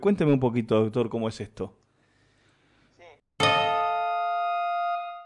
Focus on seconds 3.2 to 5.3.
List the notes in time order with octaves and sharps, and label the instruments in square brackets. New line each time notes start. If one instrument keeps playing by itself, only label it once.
[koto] A4 D#5 [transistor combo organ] F5 D#6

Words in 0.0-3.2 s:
Cuénteme un poquito, doctor, cómo es esto. Sí,